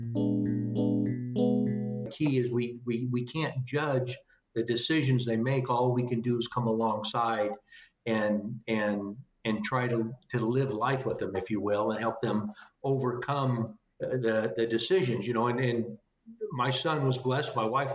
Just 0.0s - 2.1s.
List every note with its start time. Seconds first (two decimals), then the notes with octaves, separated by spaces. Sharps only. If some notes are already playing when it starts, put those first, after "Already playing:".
Already playing: A#2
0.15 G#3 B3 D4
0.45 A#2
0.75 G#3 B3 D4
1.06 B2
1.36 G#3 B3
1.66 B2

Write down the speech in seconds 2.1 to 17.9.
key is we, we, we can't judge the decisions they make, all we can do is come alongside and and and try to to live life with them, if you will, and help them overcome the the decisions. You know, and, and my son was blessed. My wife